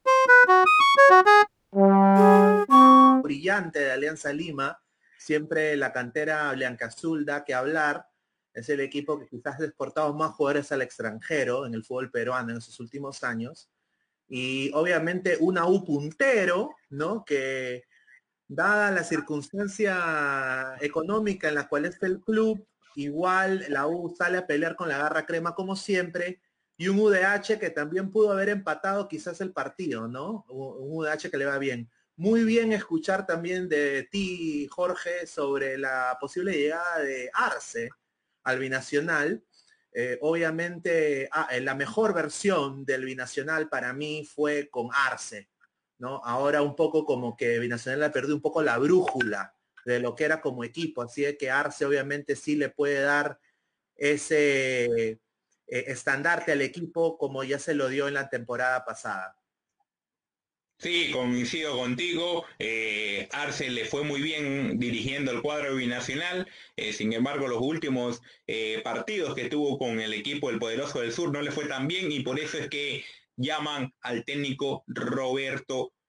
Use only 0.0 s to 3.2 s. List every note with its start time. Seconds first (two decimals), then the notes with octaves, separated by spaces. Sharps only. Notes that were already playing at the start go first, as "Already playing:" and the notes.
0.06 C5
0.28 B4
0.48 F#4
0.66 D#6
0.80 C#6
0.98 C#5
1.10 F#4
1.26 G#4
1.75 G3
2.17 G#4
2.70 C4 C#6